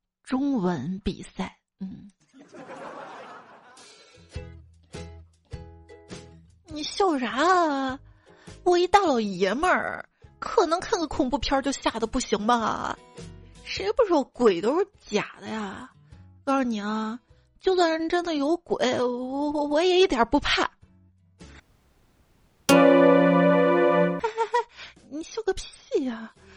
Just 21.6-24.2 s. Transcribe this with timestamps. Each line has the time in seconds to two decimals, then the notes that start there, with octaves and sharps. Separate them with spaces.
22.69 F3 C#4 B4 D5